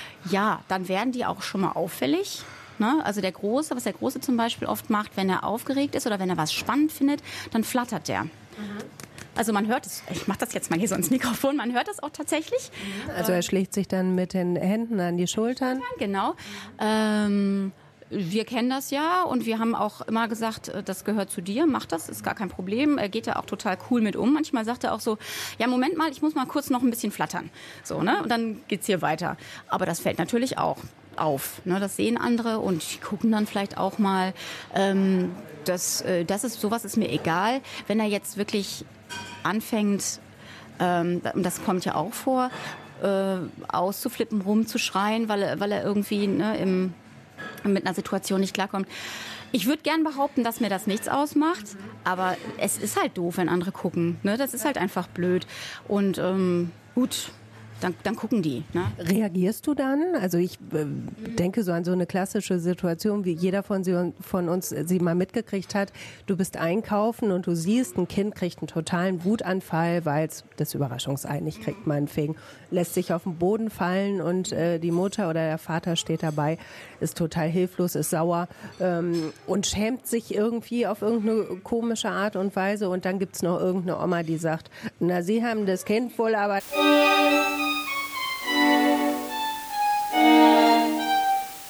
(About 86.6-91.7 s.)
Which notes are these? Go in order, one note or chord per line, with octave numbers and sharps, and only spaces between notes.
D4 G4 D#6
D#6
E6
D#6
C#6
C6
B3 D4 F#4 A4 B5
A5
G#5
A#3 D#4 G#4 F#5
F5
G5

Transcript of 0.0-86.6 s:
ja, dann werden die auch schon mal auffällig. Ne? Also der Große, was der Große zum Beispiel oft macht, wenn er aufgeregt ist oder wenn er was spannend findet, dann flattert der. Mhm. Also man hört es, ich mache das jetzt mal hier so ins Mikrofon, man hört das auch tatsächlich. Also er schlägt sich dann mit den Händen an die Schultern. Genau. Ähm, wir kennen das ja und wir haben auch immer gesagt, äh, das gehört zu dir, mach das, ist gar kein Problem. Er geht ja auch total cool mit um. Manchmal sagt er auch so, ja, Moment mal, ich muss mal kurz noch ein bisschen flattern. So, ne? Und dann geht's hier weiter. Aber das fällt natürlich auch auf. Ne? Das sehen andere und die gucken dann vielleicht auch mal. Ähm, das, äh, das ist sowas ist mir egal. Wenn er jetzt wirklich anfängt, ähm, das kommt ja auch vor, äh, auszuflippen, rumzuschreien, weil, er, weil er irgendwie ne, im, mit einer Situation nicht klarkommt. Ich würde gern behaupten, dass mir das nichts ausmacht, aber es ist halt doof, wenn andere gucken. Ne? Das ist halt einfach blöd. Und ähm, gut, dann, dann gucken die. Ne? Reagierst du dann? Also ich äh, denke so an so eine klassische Situation, wie jeder von, sie, von uns sie mal mitgekriegt hat. Du bist einkaufen und du siehst, ein Kind kriegt einen totalen Wutanfall, weil es das Überraschungsei nicht kriegt, meinetwegen. Lässt sich auf den Boden fallen und äh, die Mutter oder der Vater steht dabei, ist total hilflos, ist sauer ähm, und schämt sich irgendwie auf irgendeine komische Art und Weise. Und dann gibt's noch irgendeine Oma, die sagt, na, Sie haben das Kind wohl aber